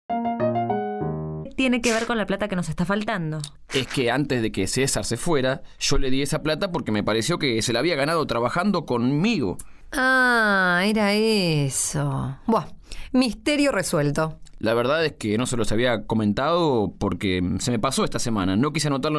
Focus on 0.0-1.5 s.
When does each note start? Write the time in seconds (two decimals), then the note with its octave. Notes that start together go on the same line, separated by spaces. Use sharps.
0.10 A#3 F5
0.25 F5
0.39 A#2 D#5
0.55 F5
0.69 G#3 F#5
1.01 D#2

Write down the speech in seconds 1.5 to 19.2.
tiene que ver con la plata que nos está faltando? Es que antes de que César se fuera, yo le di esa plata porque me pareció que se la había ganado trabajando conmigo. Ah, era eso. Buah, misterio resuelto. La verdad es que no se los había comentado porque se me pasó esta semana. No quise anotarlo